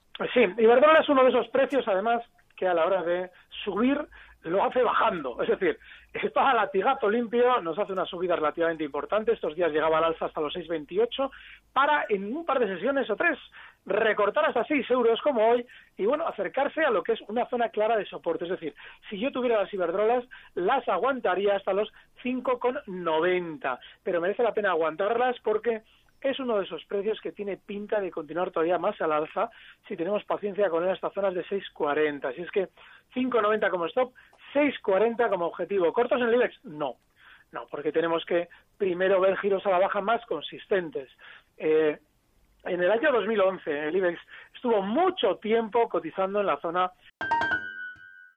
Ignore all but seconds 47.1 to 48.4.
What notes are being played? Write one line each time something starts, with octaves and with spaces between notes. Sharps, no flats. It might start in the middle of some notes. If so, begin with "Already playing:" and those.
G6
A#5
G6
F#6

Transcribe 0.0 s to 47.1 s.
Pues sí, Iberdrola es uno de esos precios, además, que a la hora de subir lo hace bajando. Es decir, está a latigazo limpio, nos hace una subida relativamente importante. Estos días llegaba al alza hasta los 6,28 para en un par de sesiones o tres recortar hasta 6 euros como hoy y bueno, acercarse a lo que es una zona clara de soporte. Es decir, si yo tuviera las Iberdrolas, las aguantaría hasta los 5,90. Pero merece la pena aguantarlas porque es uno de esos precios que tiene pinta de continuar todavía más al alza si tenemos paciencia con él hasta zonas de 6,40. Así es que 5,90 como stop, 6,40 como objetivo. ¿Cortos en el IBEX? No. No, porque tenemos que primero ver giros a la baja más consistentes. Eh, en el año 2011 el IBEX estuvo mucho tiempo cotizando en la zona